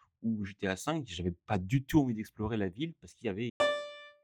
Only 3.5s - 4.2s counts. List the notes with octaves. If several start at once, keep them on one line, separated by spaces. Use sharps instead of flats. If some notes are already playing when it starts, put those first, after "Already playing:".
D5